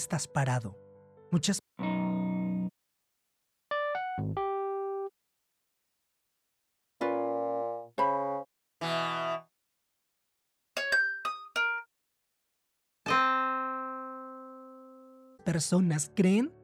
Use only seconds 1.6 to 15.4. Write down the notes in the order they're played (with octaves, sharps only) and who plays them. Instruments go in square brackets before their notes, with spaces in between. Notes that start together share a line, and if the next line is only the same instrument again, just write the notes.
[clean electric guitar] B1 F#2 D#4
[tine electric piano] D5
F#5
G#1
G4
[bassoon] A#2 [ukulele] C#4 F4 B4
[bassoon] C#3 [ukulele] C5 B5
[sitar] B2 E3
[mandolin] C#5
G6
D#6
A#4
[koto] C4 D#5 A5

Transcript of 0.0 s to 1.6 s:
estás parado. Muchas